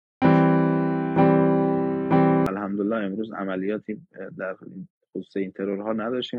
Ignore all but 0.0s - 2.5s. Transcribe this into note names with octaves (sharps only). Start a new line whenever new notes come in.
E3 G3 C4
E3 G3 C4
E3 G3 C4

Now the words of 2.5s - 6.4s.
الحمدلله امروز عملیاتی در خصوص این ترورها نداشتیم.